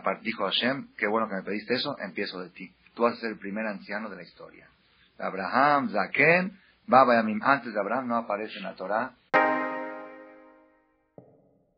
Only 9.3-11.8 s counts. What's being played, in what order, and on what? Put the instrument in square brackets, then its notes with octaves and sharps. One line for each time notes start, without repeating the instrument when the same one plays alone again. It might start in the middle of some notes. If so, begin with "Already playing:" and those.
[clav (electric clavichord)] C4 D#4 G#4 A#4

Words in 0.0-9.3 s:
dijo Hashem, qué bueno que me pediste eso, empiezo de ti. Tú vas a ser el primer anciano de la historia. Abraham, Zaken, Baba Yamim. Antes de Abraham no aparece en la Torah